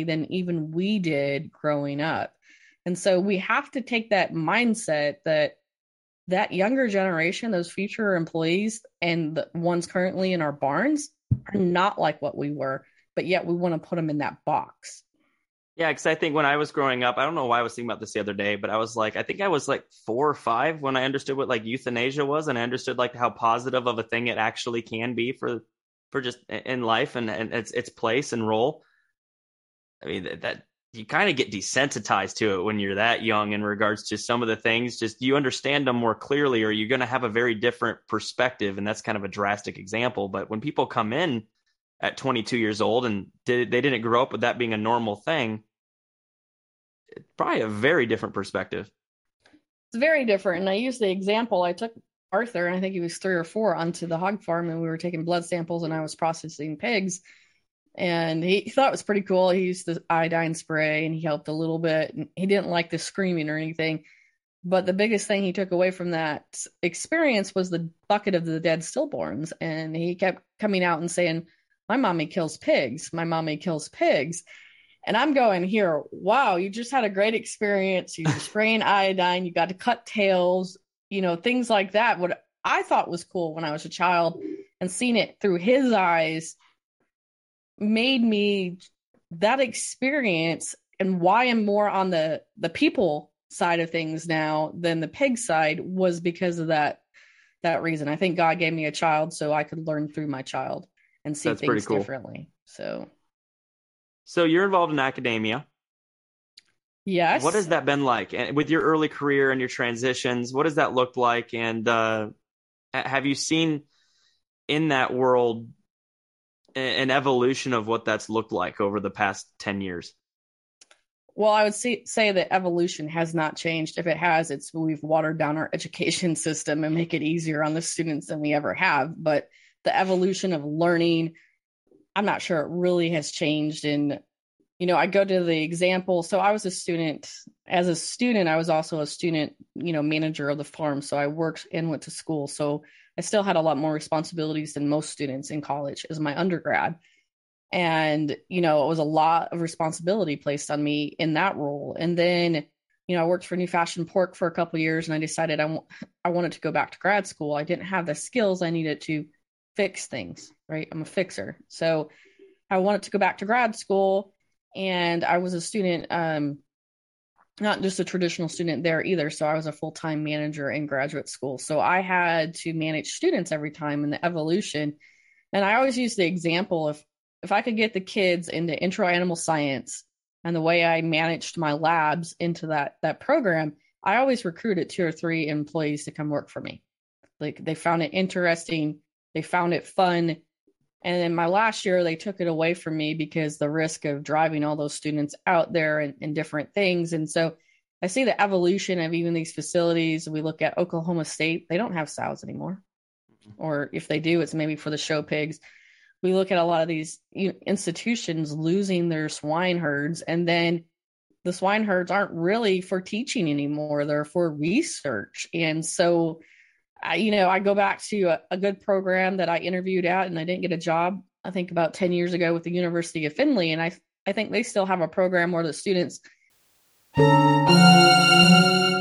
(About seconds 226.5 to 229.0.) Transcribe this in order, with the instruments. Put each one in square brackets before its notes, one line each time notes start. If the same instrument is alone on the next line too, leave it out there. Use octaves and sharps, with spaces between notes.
[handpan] D3 C#4 A4 [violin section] A#5
[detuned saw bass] F3 [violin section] F#5 F6
[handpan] F#3